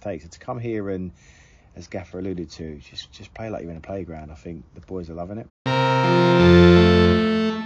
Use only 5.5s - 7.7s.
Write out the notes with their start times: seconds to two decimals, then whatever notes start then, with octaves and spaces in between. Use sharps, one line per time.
5.66 C3 A#4
6.04 F3
6.39 F2 A4
6.76 A3